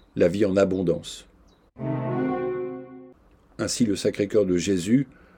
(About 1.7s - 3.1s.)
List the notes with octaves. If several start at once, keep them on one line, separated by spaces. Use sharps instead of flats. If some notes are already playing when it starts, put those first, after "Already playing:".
C3 D#3 A3
C4 F#4